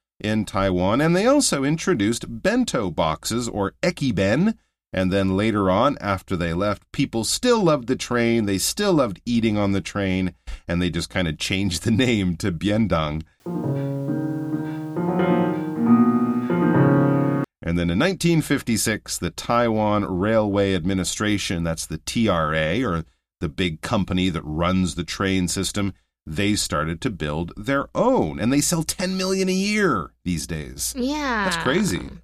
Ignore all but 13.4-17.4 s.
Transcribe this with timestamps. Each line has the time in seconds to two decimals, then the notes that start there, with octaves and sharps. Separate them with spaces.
13.46 F3
13.55 D#3
13.64 C#3
14.08 D#3
14.52 D#3
14.96 F3
15.08 F#3
15.19 F3
15.30 D#3
15.76 A#2
15.86 B2
16.50 F3
16.62 D#3
16.75 C#3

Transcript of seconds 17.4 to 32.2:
And then in 1956, the Taiwan Railway Administration, that's the TRA, or the big company that runs the train system, they started to build their own. And they sell 10 million a year these days. Yeah. That's crazy.